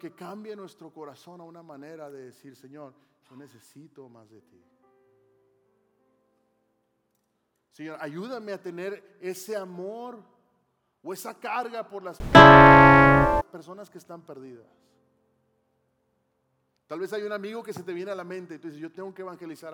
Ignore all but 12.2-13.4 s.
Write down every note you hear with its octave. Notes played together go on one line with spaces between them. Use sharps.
C#3 C#4 E4 G#4 C5 D5 A5